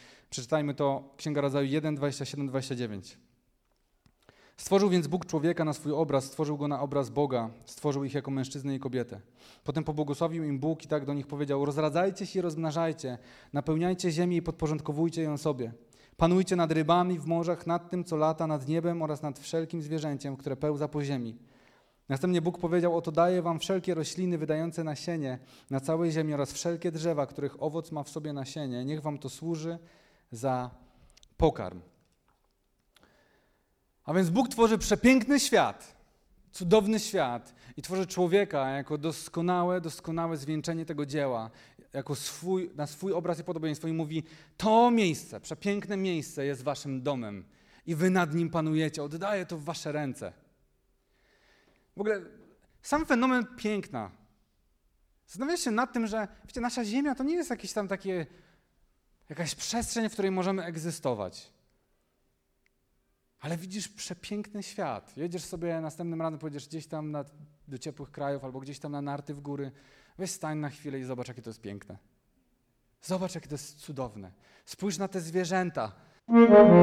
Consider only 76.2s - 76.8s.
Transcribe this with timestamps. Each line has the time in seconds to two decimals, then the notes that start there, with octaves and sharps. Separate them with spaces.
76.31 A#3
76.48 G#3
76.66 F3